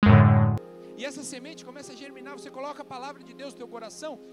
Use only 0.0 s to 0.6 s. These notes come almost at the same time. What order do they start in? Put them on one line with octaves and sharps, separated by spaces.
G#3 F#2 A2 D3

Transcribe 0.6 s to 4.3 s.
E essa semente começa a germinar, você coloca a palavra de Deus no teu coração,